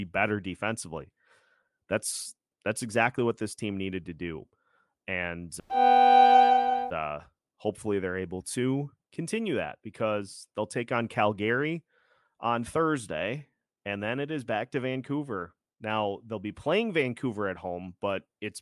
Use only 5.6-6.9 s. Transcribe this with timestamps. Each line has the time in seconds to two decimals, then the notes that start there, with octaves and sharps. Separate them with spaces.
5.73 B3 G5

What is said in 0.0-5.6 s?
better defensively. That's that's exactly what this team needed to do, and